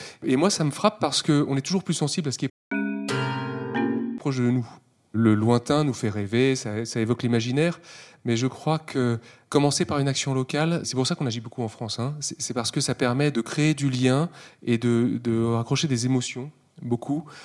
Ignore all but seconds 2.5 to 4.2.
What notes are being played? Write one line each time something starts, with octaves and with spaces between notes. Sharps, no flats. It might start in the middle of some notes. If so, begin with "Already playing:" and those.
G#3 C#4 E5 D#7
A2 C3 A#4
A#3 C4 C#4 F4